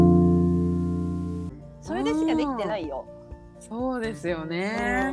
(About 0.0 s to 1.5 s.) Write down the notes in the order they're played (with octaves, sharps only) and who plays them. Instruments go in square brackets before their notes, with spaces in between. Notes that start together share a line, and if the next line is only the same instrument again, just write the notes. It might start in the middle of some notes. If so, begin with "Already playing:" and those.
Already playing: [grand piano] F2 D3 F3 F4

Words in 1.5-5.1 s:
それでしかできてないよ。そうですよね。